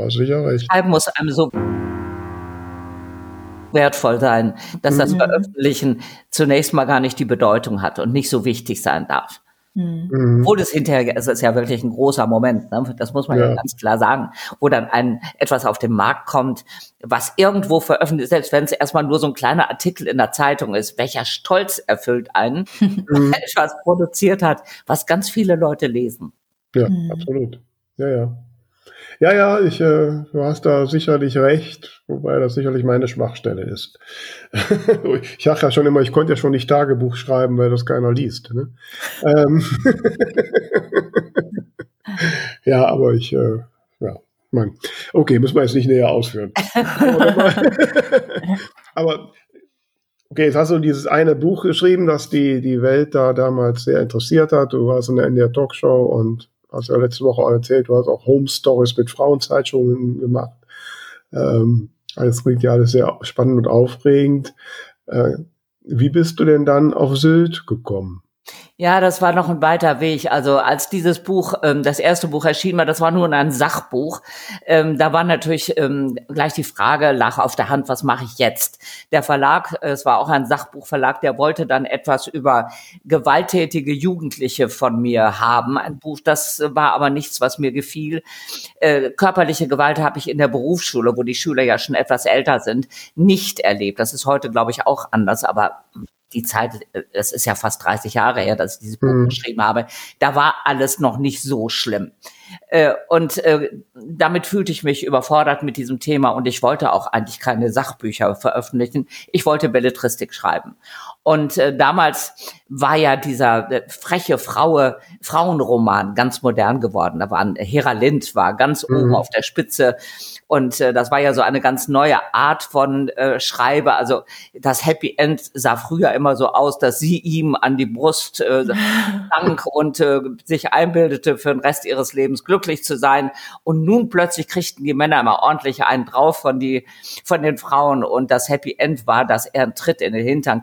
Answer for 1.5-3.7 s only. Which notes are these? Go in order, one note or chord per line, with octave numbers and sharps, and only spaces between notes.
F2 G#2 F3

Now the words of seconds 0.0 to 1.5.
hast sicher recht. Schreiben muss einem so